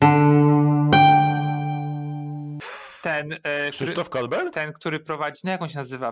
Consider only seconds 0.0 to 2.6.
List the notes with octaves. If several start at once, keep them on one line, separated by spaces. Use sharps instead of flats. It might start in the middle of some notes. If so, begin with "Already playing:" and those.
D3
G5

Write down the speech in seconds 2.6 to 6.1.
ten, e, który, Krzysztof Kolbert? ten, który prowadzi, no jak on się nazywa?